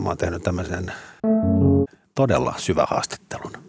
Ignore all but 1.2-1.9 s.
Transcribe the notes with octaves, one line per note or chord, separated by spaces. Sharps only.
A3
F#2
C#3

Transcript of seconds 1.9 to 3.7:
todella syvä haastattelun.